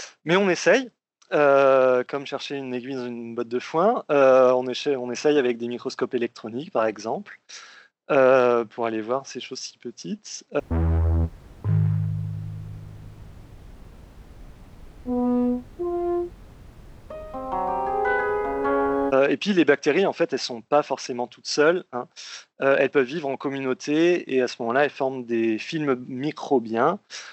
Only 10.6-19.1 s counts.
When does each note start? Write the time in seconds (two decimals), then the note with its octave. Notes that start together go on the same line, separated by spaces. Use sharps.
10.71 E2
11.65 G#2 D#3
15.07 B3
15.79 F4
17.10 D#5
17.34 C4
17.52 F#3
17.67 G4
17.86 G#4
18.05 B4
18.19 G#4
18.45 C#3
18.64 C#4
18.92 G#5